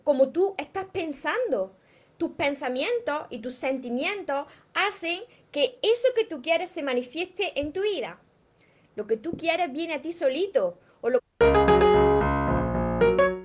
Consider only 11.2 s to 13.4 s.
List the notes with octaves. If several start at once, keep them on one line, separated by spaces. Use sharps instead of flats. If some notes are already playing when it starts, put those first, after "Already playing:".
C#2 A#4
G#4
F#3 G#4
G#4
C#2
C#2
A#1
A#1
F#3 A#4
C#5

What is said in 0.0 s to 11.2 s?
cómo tú estás pensando. Tus pensamientos y tus sentimientos hacen que eso que tú quieres se manifieste en tu vida. Lo que tú quieres viene a ti solito. Os lo